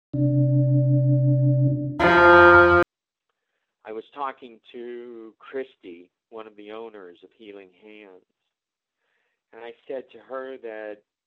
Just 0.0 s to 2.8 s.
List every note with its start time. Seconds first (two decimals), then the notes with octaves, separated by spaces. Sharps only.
0.14 C3 D4
1.99 F2 F3 A#5